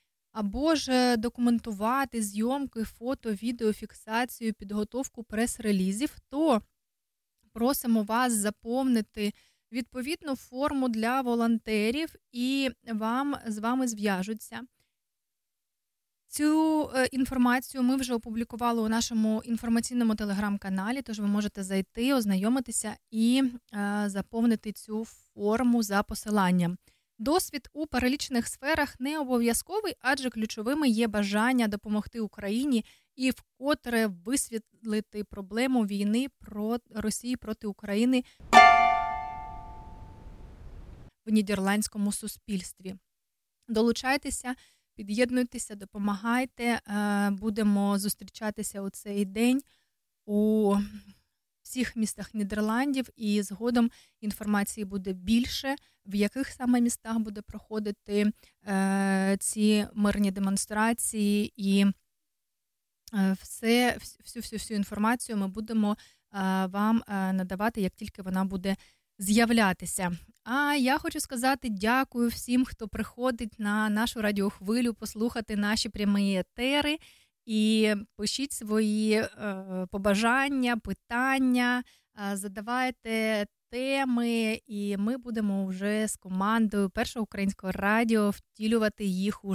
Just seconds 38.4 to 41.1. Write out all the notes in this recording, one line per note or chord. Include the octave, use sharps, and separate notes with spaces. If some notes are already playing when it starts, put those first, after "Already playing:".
F5 F#5 A5 D6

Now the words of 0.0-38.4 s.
або ж е, документувати зйомки, фото, відеофіксацію, підготовку прес-релізів, то просимо вас заповнити відповідну форму для волонтерів, і вам з вами зв'яжуться. Цю е, інформацію ми вже опублікували у нашому інформаційному телеграм-каналі, тож ви можете зайти, ознайомитися і е, заповнити цю форму за посиланням. Досвід у перелічених сферах не обов'язковий, адже ключовими є бажання допомогти Україні і вкотре висвітлити проблему війни про Росії проти України